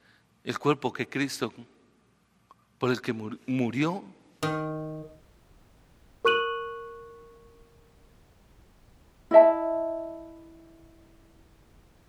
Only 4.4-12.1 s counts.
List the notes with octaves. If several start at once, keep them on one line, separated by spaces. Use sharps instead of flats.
D#3
A#4 C#6 F#6 D#7 F#7
E4 D#5 E5 A5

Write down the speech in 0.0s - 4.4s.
el cuerpo que Cristo, por el que murió